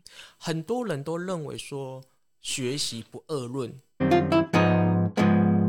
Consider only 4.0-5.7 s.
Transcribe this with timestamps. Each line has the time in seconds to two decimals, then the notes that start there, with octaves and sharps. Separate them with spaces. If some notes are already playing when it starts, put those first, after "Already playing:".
Already playing: F#2 D#3 G3 C4
4.11 F4
4.32 E4
4.53 G#2 F3 G#3 B3 D#4
5.17 G#2 F3 G#3 B3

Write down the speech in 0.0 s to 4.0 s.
很多人都认为说，学习不二论